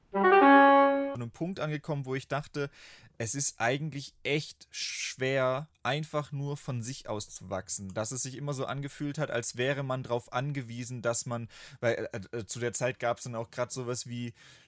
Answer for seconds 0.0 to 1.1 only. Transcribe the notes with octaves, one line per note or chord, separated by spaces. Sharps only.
G3
F#4
G4
C#4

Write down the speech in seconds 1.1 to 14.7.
einem Punkt angekommen, wo ich dachte, es ist eigentlich echt schwer, einfach nur von sich aus zu wachsen. Dass es sich immer so angefühlt hat, als wäre man darauf angewiesen, dass man, weil äh, äh, zu der Zeit gab es dann auch gerade sowas wie